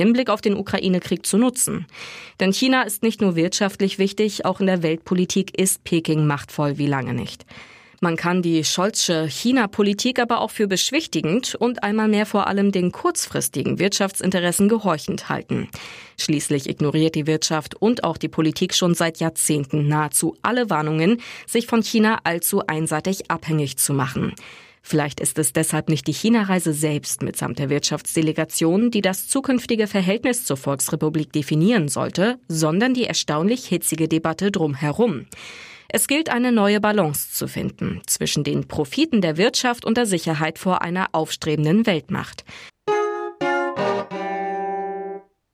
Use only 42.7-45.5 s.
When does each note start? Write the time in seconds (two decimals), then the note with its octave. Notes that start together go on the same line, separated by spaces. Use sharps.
42.88 F4 G#4
43.41 C#4 F4
43.76 A#2 G3 A#3
44.11 F#3 G3 E4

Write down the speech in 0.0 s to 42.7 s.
Hinblick auf den Ukraine-Krieg zu nutzen. Denn China ist nicht nur wirtschaftlich wichtig, auch in der Weltpolitik ist Peking machtvoll wie lange nicht. Man kann die Scholzsche China-Politik aber auch für beschwichtigend und einmal mehr vor allem den kurzfristigen Wirtschaftsinteressen gehorchend halten. Schließlich ignoriert die Wirtschaft und auch die Politik schon seit Jahrzehnten nahezu alle Warnungen, sich von China allzu einseitig abhängig zu machen. Vielleicht ist es deshalb nicht die China-Reise selbst mitsamt der Wirtschaftsdelegation, die das zukünftige Verhältnis zur Volksrepublik definieren sollte, sondern die erstaunlich hitzige Debatte drumherum. Es gilt eine neue Balance zu finden zwischen den Profiten der Wirtschaft und der Sicherheit vor einer aufstrebenden Weltmacht.